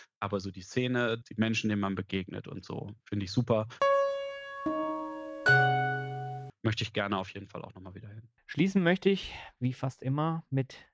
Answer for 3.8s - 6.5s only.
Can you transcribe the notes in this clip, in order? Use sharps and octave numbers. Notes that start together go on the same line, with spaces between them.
C#5
D#4
C3 G#4 D5 F#5 F#6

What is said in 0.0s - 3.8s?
Aber so die Szene, die Menschen, denen man begegnet und so, finde ich super.